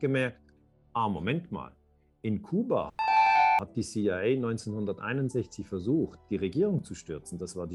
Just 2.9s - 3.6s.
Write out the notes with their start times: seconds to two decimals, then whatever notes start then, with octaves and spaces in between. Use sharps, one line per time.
2.99 A5
3.08 G5
3.17 A5
3.26 G5
3.35 F#5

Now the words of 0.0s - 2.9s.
gemerkt, ah, Moment mal, in Kuba